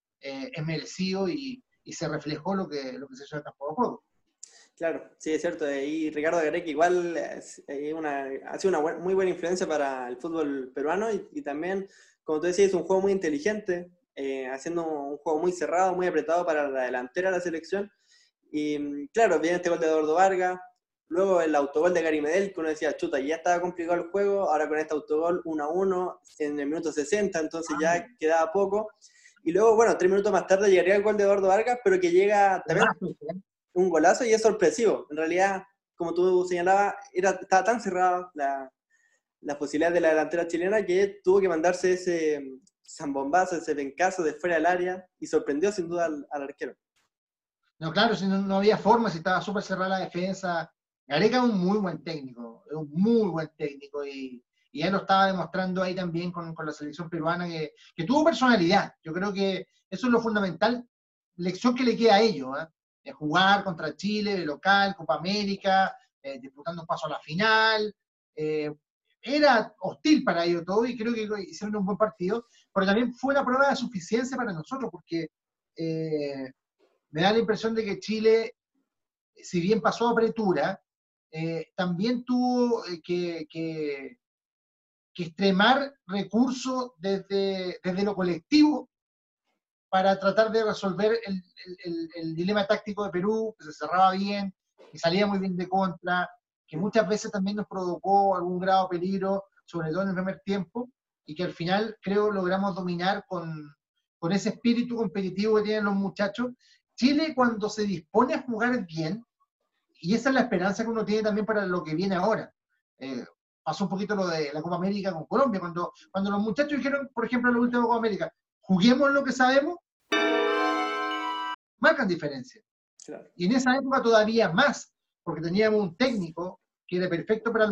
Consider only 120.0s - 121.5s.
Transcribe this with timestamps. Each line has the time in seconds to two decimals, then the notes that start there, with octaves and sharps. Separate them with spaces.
120.12 B3 D#4 G#4 A#4 E5 D6 G6 D7
120.48 F#5 C6 E6
121.11 B5 F#7